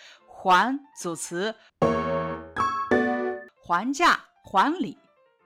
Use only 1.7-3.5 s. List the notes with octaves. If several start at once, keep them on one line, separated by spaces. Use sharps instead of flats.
E2 A#3 E4 C#5 C#6
C#6 E6 G#6
A3 B3 F#4 D5 A6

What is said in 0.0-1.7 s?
还组词